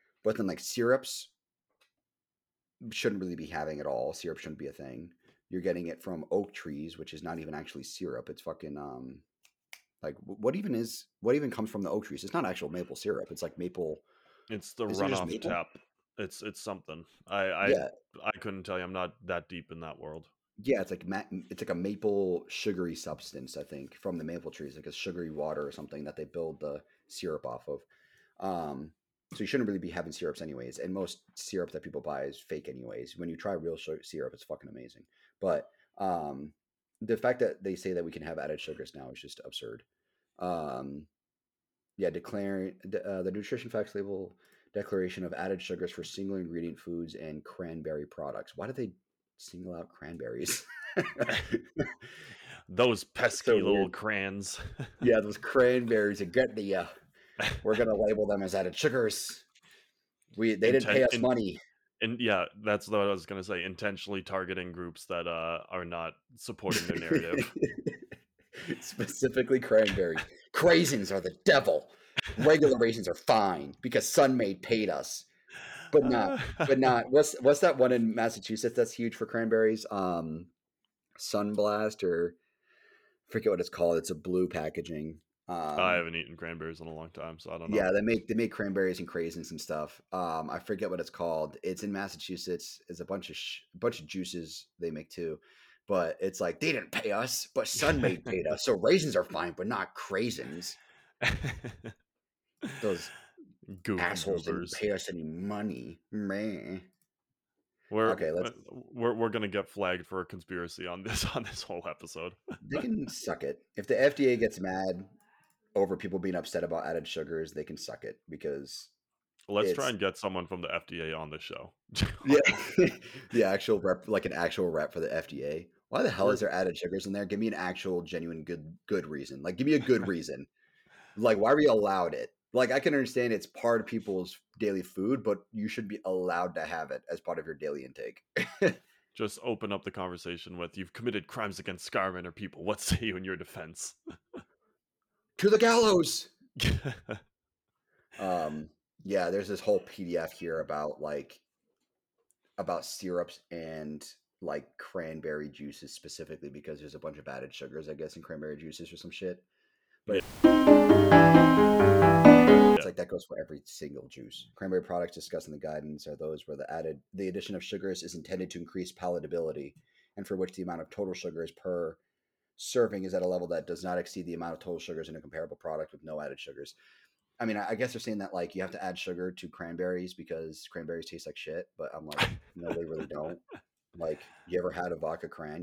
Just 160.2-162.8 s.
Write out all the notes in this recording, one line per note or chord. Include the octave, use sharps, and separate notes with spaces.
C4 D#4
G#3 D4
G2 D#4
E3 D4
C4 D#4
G#3
G2
E3
B3 D4
G#3 C#4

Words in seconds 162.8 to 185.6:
it's like that goes for every single juice. Cranberry products discussed in the guidance are those where the added the addition of sugars is intended to increase palatability and for which the amount of total sugars per serving is at a level that does not exceed the amount of total sugars in a comparable product with no added sugars. I mean, I guess they're saying that like you have to add sugar to cranberries because cranberries taste like shit. But I'm like, no, they really don't. Like, you ever had a vodka cran?